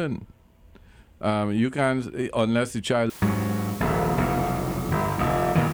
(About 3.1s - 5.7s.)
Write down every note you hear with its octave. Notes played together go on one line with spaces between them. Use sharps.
G#2 F#3
D#1 A#1
F1 B1 E2
G1
F1 D#2
A#2 D#3 E3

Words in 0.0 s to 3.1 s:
in. Um, you can't unless the child